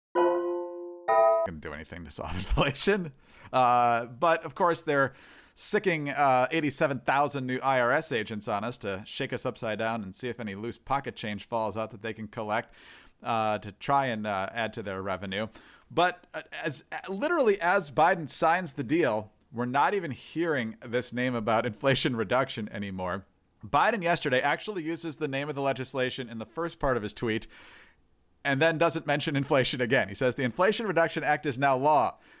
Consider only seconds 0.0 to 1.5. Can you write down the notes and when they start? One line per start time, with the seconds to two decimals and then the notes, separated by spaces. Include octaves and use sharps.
0.15 F4 C5 F5 A5 C6
1.08 A4 E5 G5 B5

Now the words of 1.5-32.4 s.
going to do anything to solve inflation. Uh, but of course, they're sicking uh, 87,000 new IRS agents on us to shake us upside down and see if any loose pocket change falls out that they can collect uh, to try and uh, add to their revenue. But uh, as literally as Biden signs the deal, we're not even hearing this name about inflation reduction anymore. Biden yesterday actually uses the name of the legislation in the first part of his tweet and then doesn't mention inflation again. He says the Inflation Reduction Act is now law,